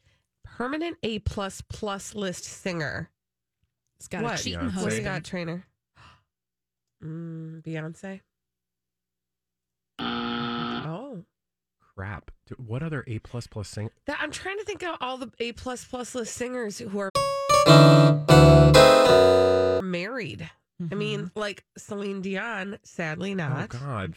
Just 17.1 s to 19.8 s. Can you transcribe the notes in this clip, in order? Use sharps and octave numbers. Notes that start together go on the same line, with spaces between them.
C#5
C#5 D5
D3 E3 C#4 D#4
D2 E3 F#5 A5
A3 C4 D#4 G#4 B4 C5
F#2 B3